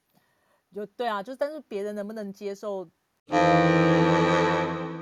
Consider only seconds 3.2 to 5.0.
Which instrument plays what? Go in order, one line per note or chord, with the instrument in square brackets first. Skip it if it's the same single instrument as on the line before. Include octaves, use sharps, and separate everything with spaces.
[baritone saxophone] F2 [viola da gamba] D#3 E3 [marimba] D#4 F5